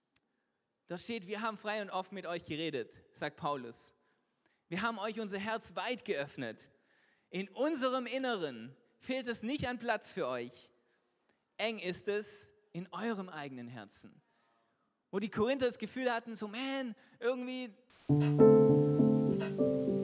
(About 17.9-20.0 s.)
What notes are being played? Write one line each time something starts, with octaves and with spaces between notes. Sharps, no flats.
D3
A3 C4 A4
D3
A3 C4 A4
G3
C4 A4 D5
G3